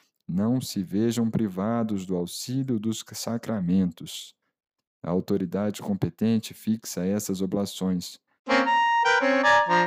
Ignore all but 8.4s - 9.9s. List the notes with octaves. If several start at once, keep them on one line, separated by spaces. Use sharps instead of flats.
A#3 C4 C#4
A#5
A#4 B4 G5
C4 C#4 C#5
D5 G#5 A#5
F3 D4 A#5